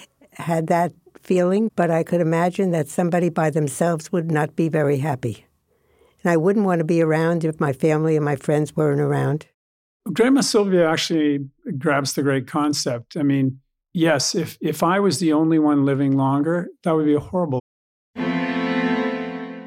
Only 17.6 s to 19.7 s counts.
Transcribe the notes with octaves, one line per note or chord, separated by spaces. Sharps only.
F3 A3 B3 C4